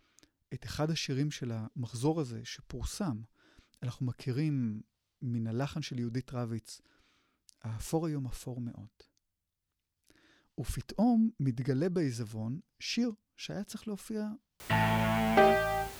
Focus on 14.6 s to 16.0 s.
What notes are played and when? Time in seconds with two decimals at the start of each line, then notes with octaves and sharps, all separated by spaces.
14.70 A1 A2 A5
15.37 G4 D#5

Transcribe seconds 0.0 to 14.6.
את אחד השירים של המחזור הזה שפורסם, אנחנו מכירים מן הלחן של יהודית רביץ, האפור היום אפור מאוד. ופתאום מתגלה בעיזבון שיר שהיה צריך להופיע,